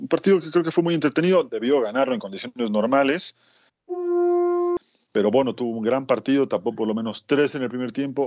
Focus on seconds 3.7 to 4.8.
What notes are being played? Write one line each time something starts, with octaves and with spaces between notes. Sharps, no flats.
F4